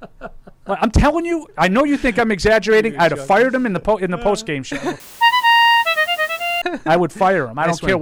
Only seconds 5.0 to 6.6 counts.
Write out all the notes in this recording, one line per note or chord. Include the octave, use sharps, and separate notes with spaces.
A#5
B5
A#5
E5
D#5
F5
D#5
E5
F5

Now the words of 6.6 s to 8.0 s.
I would fire him. I Nice don't care win.